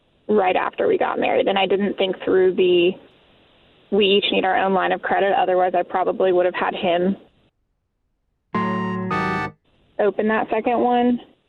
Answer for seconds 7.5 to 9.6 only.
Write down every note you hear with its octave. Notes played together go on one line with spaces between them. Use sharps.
A2 F#3 A3 A#5 C6
C2 G#2 D#3 G4 F#5 A5 D#6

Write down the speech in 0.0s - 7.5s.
right after we got married, and I didn't think through the we each need our own line of credit. Otherwise, I probably would have had him